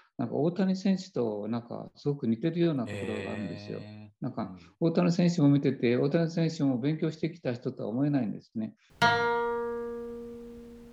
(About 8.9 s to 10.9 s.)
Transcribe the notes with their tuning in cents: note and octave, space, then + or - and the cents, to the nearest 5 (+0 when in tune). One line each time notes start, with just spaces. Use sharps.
A#3 +20